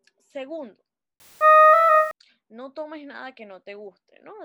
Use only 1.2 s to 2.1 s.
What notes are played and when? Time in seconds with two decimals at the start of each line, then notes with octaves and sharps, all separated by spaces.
1.42 D#5
1.73 E5
1.89 D#5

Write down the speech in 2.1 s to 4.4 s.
no tomes nada que no te guste, ¿no?